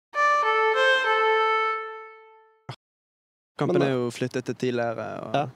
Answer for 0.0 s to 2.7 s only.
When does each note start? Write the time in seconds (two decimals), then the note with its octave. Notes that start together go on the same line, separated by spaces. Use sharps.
0.15 D5
0.44 A4
0.75 C5
1.06 A4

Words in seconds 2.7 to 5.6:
Ja. Kampen Men, er jo flyttet til tidligere, og Ja.